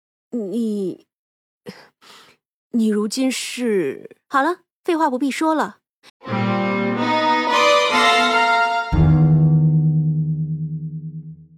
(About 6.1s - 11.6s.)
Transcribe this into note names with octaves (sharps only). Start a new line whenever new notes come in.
A#2 G3 C4
B3 D#4
B4 D5 C6 D6 D#6
B3 A4 F5 C6 A#6 C7
F5 A#5
E2 D#3